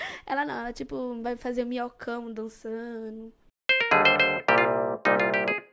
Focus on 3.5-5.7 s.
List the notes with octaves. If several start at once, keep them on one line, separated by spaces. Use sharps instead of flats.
C5
A#4
D#2 D3 G3 G#4
C5
C5
C2 A#2 G3 G4
F4
C2 A#2 G3 D#4
F4
G4
G#4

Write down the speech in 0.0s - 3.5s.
ela não, ela, tipo, vai fazer o minhocão dançando,